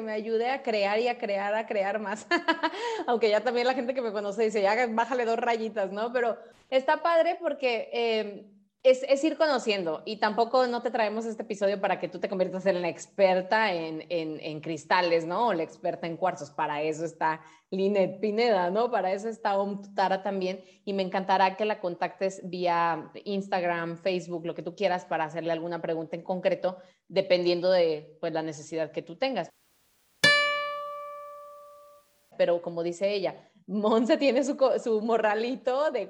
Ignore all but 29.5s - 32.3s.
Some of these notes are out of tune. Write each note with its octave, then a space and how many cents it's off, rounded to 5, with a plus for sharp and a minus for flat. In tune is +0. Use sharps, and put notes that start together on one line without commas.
D5 -15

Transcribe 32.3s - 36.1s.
Pero como dice ella, Monse tiene su, su morralito de